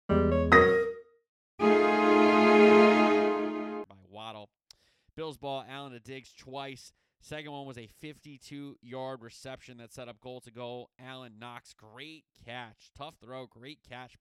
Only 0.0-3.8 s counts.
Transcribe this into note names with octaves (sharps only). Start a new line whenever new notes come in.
E2 G3 G#3
C#5
F#3 A#4 D#6 A#6
A3 D#4 F4 G#4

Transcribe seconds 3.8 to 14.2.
by Waddle. Bills ball, Allen to Diggs twice. Second one was a 52 yard reception that set up goal to go. Allen Knox, great catch. Tough throw, great catch